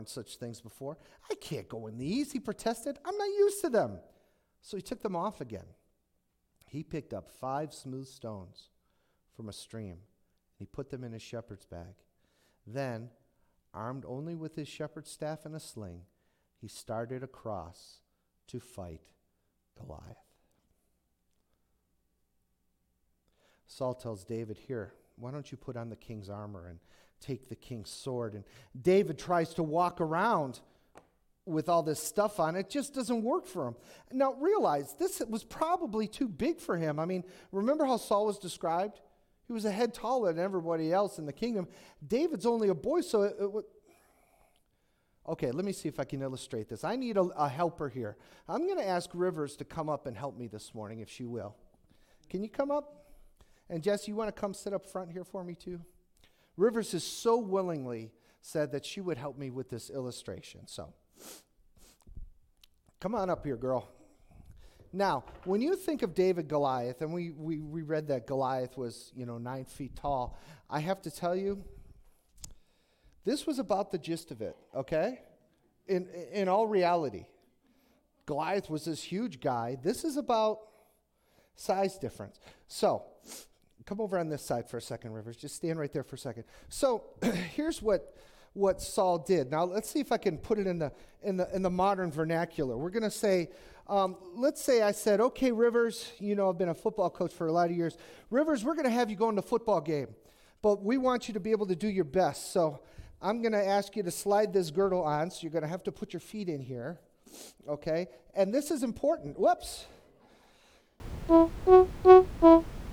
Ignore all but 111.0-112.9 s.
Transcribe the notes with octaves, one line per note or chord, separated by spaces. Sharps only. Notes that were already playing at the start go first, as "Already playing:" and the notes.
E4
F#4
F#4
E4